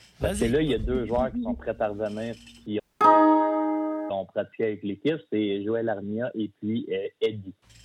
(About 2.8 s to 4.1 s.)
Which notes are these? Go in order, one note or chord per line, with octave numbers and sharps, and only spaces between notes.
D#4 G#4